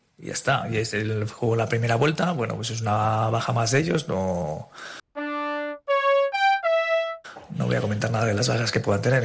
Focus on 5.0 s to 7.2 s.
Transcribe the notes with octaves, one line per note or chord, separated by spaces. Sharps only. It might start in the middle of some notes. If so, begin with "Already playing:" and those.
D4
C#5
G5
E5